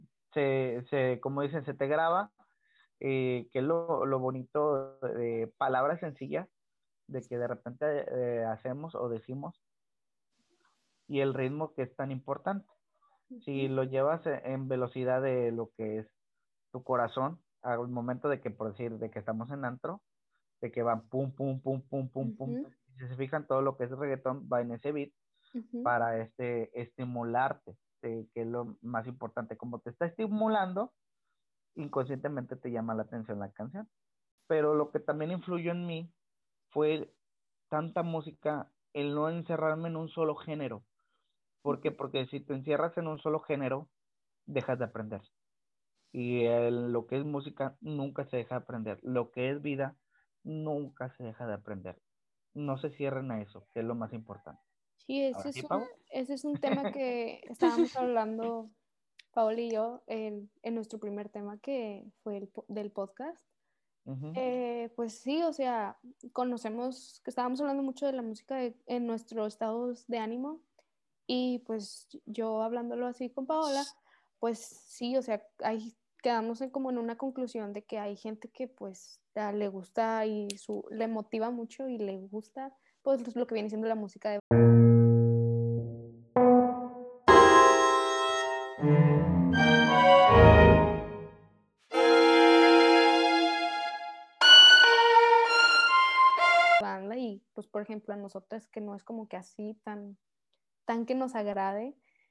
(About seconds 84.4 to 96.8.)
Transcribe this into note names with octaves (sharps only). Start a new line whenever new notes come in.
A#2
B3
E4 G4 G#4 A#4 C5 E5 A#5 C6
D3 E3
F2
D#3 A#3 G5 G6
C#5 F#5 B5
G#1 D#2 E3 G#3 A#4 D#5
C4 E4 A#4 F5 G#5
F#6
A#4
F6
C6
F5